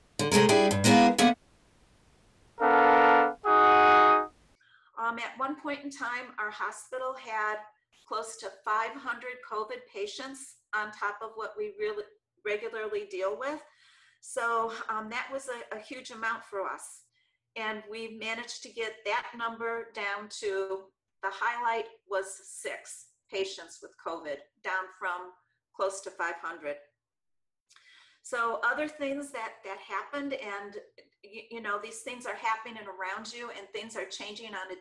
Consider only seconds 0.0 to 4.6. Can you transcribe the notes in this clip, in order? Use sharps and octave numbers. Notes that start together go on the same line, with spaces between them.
D3
C3 G#3 A3 G#4 A#4
G3 D4 E4 G4 G#4
G2
G#3 A#3 B3 E4 F5
D3 A#3 B3 E5 F#5
B3 D4 A4 A#4 F5
D#4 F#4 G#4 F#5 D#6